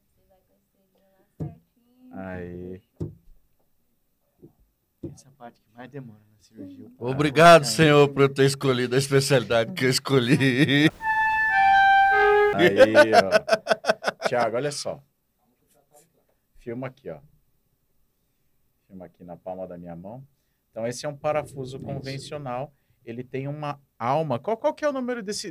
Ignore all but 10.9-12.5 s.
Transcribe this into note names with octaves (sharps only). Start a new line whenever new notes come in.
A5
G5
G#4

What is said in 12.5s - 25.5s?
Aí, ó. Tiago, olha só. Filma aqui, ó. Filma aqui na palma da minha mão. Então, esse é um parafuso convencional. Ele tem uma alma. Qual, qual que é o número desse.